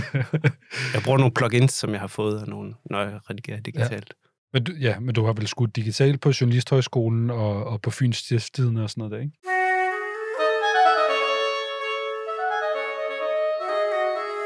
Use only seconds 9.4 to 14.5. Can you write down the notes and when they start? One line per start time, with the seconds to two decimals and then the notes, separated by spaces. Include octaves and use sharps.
9.44 F#4
9.91 G#4
10.15 A4
10.34 C5
10.38 A4 D#5
10.62 G#5
10.74 F#5
10.85 A4 E5
10.97 D#5
11.08 C#5
11.21 C#5
11.80 A4 C#5
12.27 E5
12.39 F#5
12.50 G#5
12.62 D#5
12.74 C#5
12.97 D#5
13.09 C#5
13.20 D#5
13.59 F#4 E5
13.68 G#4 D#5
13.92 F#4 D#5
14.16 G#4 E5